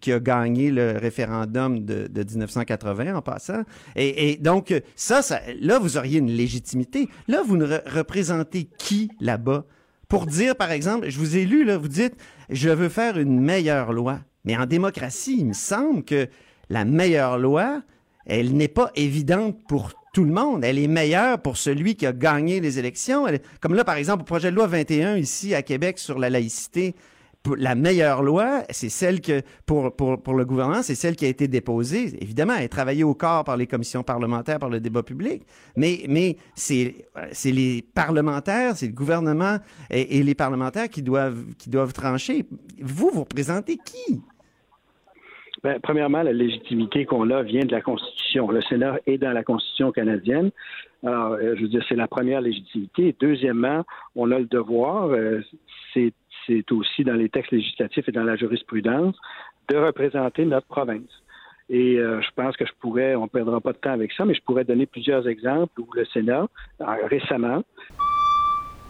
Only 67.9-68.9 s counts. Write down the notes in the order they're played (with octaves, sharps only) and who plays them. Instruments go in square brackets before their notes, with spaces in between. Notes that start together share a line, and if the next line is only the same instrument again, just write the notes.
[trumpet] D6